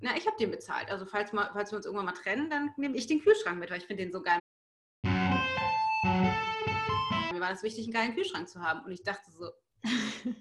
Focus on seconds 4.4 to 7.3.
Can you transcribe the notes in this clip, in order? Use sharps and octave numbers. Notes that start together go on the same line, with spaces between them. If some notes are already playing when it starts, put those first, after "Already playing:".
F#2
C5
A5
F#3
A4
A4
C6
E4